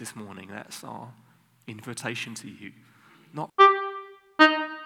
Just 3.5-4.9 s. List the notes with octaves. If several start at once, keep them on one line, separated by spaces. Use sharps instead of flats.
G4
D#4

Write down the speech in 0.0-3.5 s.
this morning, that's our invitation to you. Not